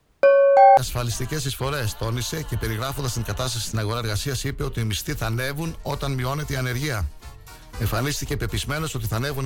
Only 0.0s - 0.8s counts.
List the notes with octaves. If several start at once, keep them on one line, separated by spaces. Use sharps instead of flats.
C#5
G5